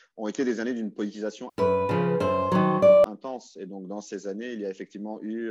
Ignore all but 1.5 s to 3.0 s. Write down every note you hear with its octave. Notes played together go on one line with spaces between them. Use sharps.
F#2 B4
C#3 F3
F#2 C5
D#3 F#3
D5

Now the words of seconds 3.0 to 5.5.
intense. Et donc dans ces années, il y a effectivement eu